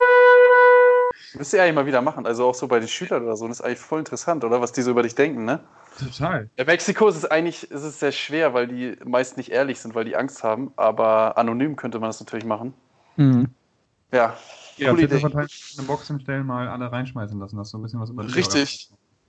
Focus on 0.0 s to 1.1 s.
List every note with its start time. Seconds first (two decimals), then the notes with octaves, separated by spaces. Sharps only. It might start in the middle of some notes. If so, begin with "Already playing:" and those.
Already playing: B4
0.48 B4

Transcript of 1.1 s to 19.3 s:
Müsst ihr eigentlich mal wieder machen. Also auch so bei den Schülern oder so. Das ist eigentlich voll interessant, oder? Was die so über dich denken, ne? Total. In Mexiko ist es eigentlich ist es sehr schwer, weil die meist nicht ehrlich sind, weil die Angst haben. Aber anonym könnte man das natürlich machen. Mhm. Ja, Ja, Coole Idee. Idee. eine Box hinstellen, mal alle reinschmeißen lassen, dass so ein bisschen was über Richtig.